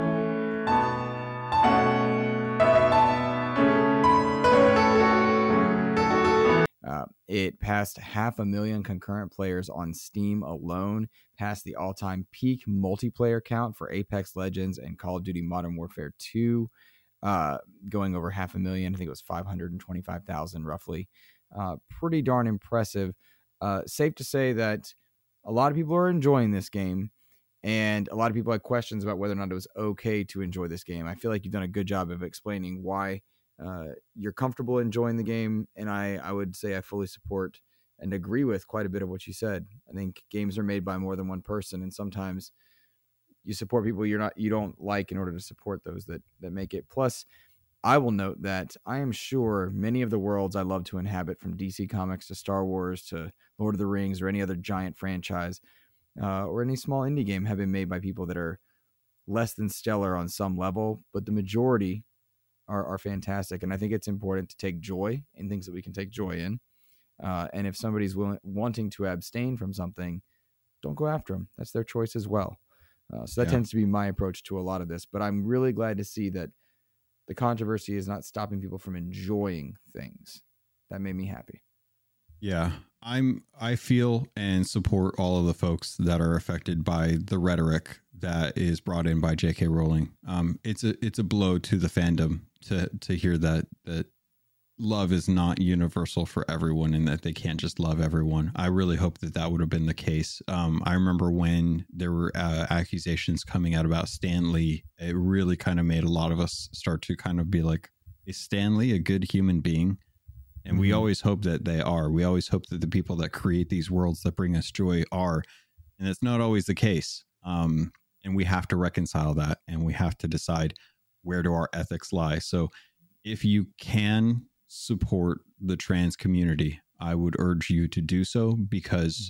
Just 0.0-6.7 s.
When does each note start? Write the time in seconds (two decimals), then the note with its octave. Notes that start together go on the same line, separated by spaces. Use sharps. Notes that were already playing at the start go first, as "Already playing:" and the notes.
Already playing: E3 A3 C#4
0.67 B2 B3 A5
1.52 A5
1.63 B2 A3 C#4 F#5
2.60 B2 B3 E5
2.75 E5
2.92 A5
3.56 C#3 A3 C#4
4.04 B5
4.44 B4
4.52 A2 A3 C#4 C#5
4.76 A4
4.95 A4
5.00 F#4
5.49 C#3 F#3 A3 C#4
5.97 A4
6.10 F#4
6.25 A4
6.45 E3 B3